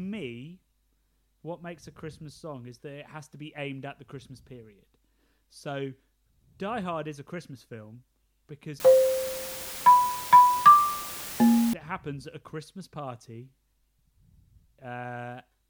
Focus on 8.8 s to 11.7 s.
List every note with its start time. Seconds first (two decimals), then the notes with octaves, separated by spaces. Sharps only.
8.85 C5
9.86 B5
10.33 B5
10.66 D6
11.40 A#3